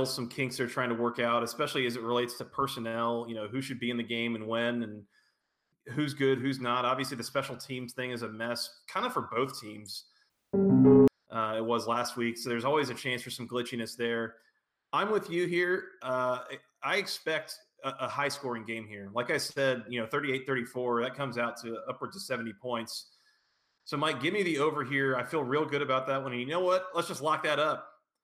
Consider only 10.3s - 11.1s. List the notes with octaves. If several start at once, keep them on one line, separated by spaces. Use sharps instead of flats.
G3
C3
G#4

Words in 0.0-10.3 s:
some kinks they're trying to work out, especially as it relates to personnel. You know, who should be in the game and when, and who's good, who's not. Obviously, the special teams thing is a mess, kind of for both teams.